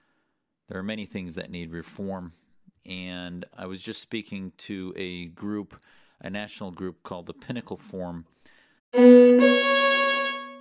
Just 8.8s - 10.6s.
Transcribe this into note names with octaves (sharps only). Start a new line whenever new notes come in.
B3
C#5